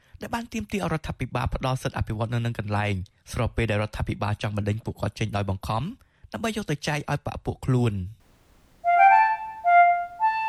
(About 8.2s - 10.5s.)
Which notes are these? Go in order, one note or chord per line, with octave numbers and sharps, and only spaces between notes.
F5
G5
A5
F5
A5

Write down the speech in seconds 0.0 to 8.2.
ដែលបានទាមទាររដ្ឋាភិបាលផ្ដល់សិទ្ធិអភិវឌ្ឍនៅនឹងកន្លែងស្របពេលដែលរដ្ឋាភិបាលចង់បណ្ដេញពួកគាត់ចេញដោយបង្ខំដើម្បីយកទៅចែកឲ្យបាក់ពួកខ្លួន